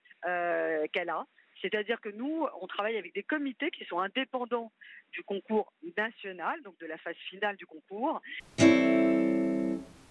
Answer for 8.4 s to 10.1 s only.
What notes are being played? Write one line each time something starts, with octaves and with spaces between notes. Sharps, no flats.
E3 G3 C4 E4 A4 C#5